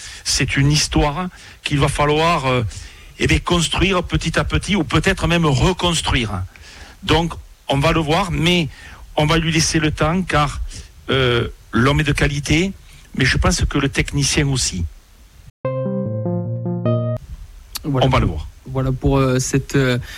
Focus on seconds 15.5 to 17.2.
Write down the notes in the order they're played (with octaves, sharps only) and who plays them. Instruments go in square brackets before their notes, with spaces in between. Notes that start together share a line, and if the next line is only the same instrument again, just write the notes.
[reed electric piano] C3 C5
G3
A2
F3
A#2
F3
A#2 D#5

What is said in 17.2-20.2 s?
Voilà. On va le voir. Voilà pour euh, cette euh,